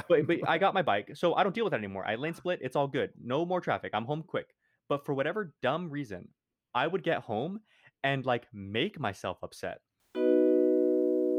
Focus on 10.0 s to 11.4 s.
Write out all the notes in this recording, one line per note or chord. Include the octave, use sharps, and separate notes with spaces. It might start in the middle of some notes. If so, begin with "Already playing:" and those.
B3 D#4 F#4 B4 D#5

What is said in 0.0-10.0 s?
but, but I got my bike, so I don't deal with that anymore. I lane split. It's all good. No more traffic. I'm home quick. But for whatever dumb reason, I would get home and like make myself upset.